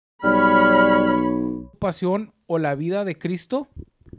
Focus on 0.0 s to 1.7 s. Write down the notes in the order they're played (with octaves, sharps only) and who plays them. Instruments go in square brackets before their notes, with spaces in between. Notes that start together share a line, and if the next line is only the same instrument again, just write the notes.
[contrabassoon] B1 [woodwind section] G3 F6 [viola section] C#5 B5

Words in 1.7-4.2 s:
pasión o la vida de Cristo.